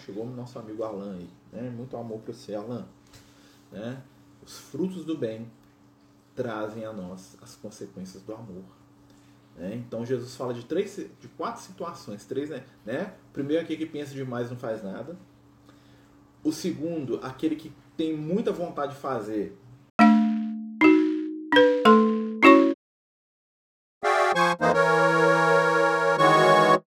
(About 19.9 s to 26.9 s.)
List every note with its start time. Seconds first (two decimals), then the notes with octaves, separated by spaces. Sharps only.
19.99 A3 D4 F5
20.81 D#4 F#4
21.52 D4 B4
21.85 A3 A4 C6
22.43 C#4 E4 F#4 C#5 C#6
24.04 F#4 G#4 D5 E5 F5 G5
24.35 F3 C5 G#5 C#6
24.61 F2 E3 A#3 D#4 C5
24.74 E3 A#4 C#5
26.18 D#3 E3 G#3 F#4 C#5 C#6